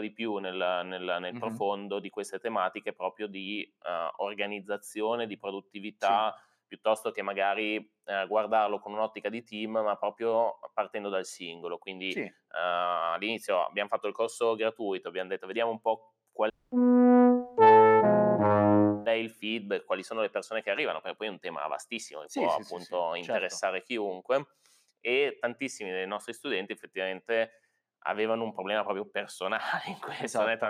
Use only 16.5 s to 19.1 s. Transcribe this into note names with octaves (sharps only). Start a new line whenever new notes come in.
B3
A2 A4
B2 F3 G#3
G#2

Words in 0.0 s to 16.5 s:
di più nel, nel- nel Mhm. profondo di queste tematiche proprio di eh, organizzazione, di produttività, piuttosto che magari eh, guardarlo con un'ottica di team, ma proprio partendo dal singolo. Quindi Sì, eh, all'inizio abbiamo fatto il corso gratuito, abbiamo detto vediamo un po' qual